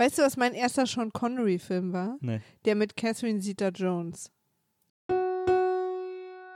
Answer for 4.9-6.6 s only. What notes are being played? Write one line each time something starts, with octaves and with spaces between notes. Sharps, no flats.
F#4
F#4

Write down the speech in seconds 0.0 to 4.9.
Weißt du, was mein erster Sean Connery-Film war? Nee. Der mit Catherine Zeta-Jones.